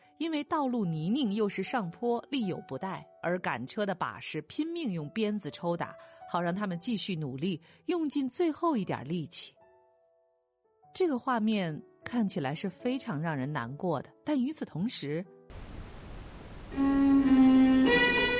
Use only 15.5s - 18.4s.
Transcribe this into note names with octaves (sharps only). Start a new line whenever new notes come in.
C#4
C4
B4